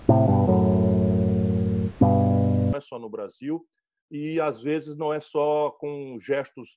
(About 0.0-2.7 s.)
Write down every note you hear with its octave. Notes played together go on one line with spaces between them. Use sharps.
A2 C3
G2 B2
F#2 A2
G2 B2